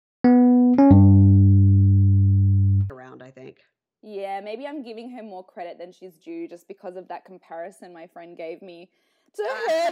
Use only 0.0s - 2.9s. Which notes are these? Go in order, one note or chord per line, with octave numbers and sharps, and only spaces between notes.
B3
C#4
G2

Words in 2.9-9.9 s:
around. I think. Yeah, maybe I'm giving her more credit than she's due just because of that comparison my friend gave me to her